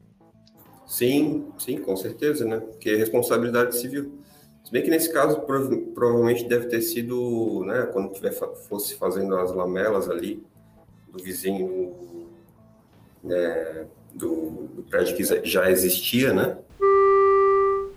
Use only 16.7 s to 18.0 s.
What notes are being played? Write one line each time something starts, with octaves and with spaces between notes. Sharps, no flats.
G4